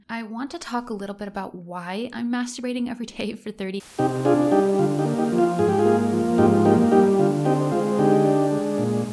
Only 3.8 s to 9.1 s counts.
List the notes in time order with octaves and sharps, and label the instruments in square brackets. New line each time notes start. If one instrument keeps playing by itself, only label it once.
[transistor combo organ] C3 D#4 G4
D4 F4 G#4
G3 D#4 G4
D3 F4
D#4 G4
A#3
D#4 G4
F3
F4
G#2 G#4
G4
F4 G#4
A#3
F3
G#2 D#4 G4
A#3 D#4 G4
G3 D#4 G4
D3 F4
C4 D#4 G4
G#3 F4
D3 D#4 G4
D4
G#3
A#2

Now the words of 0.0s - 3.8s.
I want to talk a little bit about why I'm masturbating every day for 30